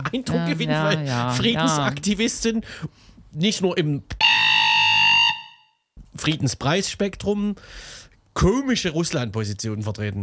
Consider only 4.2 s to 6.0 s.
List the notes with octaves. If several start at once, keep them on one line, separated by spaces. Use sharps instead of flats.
A5 A#5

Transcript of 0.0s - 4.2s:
Eindruck Ja, gewinnt, ja, weil ja, Friedensaktivisten nicht nur im